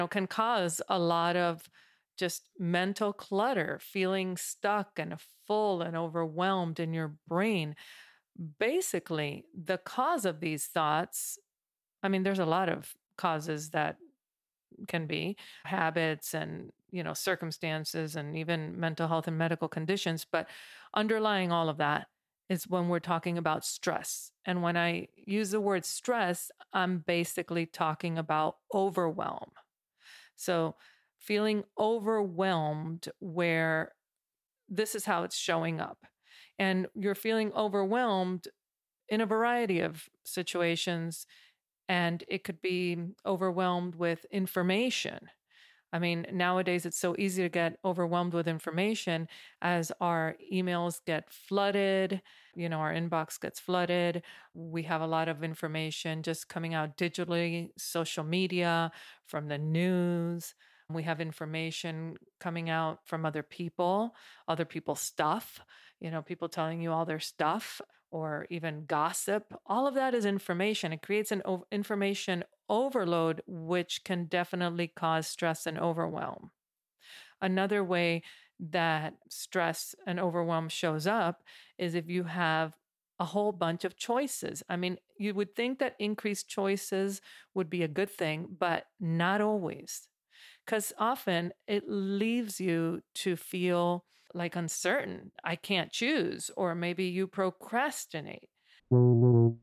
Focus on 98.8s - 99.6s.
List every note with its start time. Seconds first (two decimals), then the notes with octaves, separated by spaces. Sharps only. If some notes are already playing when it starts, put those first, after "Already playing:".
98.91 B2
99.13 A#2
99.22 B2
99.33 A#2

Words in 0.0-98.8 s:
know can cause a lot of just mental clutter, feeling stuck and full and overwhelmed in your brain. Basically, the cause of these thoughts, I mean, there's a lot of causes that can be habits and you know circumstances and even mental health and medical conditions but underlying all of that is when we're talking about stress and when i use the word stress i'm basically talking about overwhelm so feeling overwhelmed where this is how it's showing up and you're feeling overwhelmed in a variety of situations and it could be overwhelmed with information. I mean, nowadays it's so easy to get overwhelmed with information as our emails get flooded, you know, our inbox gets flooded. We have a lot of information just coming out digitally, social media, from the news. We have information coming out from other people, other people's stuff, you know, people telling you all their stuff or even gossip. All of that is information. It creates an o- information overload, which can definitely cause stress and overwhelm. Another way that stress and overwhelm shows up is if you have a whole bunch of choices. I mean, you would think that increased choices would be a good thing, but not always. Because often it leaves you to feel like uncertain. I can't choose, or maybe you procrastinate.